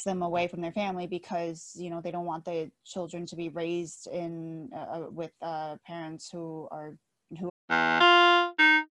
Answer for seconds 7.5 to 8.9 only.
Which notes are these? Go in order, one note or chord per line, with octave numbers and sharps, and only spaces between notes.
E2
F4
D#4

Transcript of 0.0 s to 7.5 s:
them away from their family because you know they don't want the children to be raised in uh, with uh, parents who are who